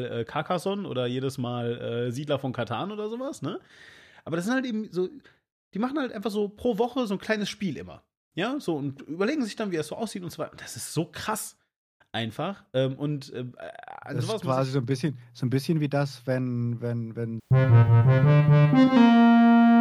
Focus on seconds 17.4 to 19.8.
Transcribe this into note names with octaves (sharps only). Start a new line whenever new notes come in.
C3
A#2
A#2
C3
D3
D3
C4
C4
A#3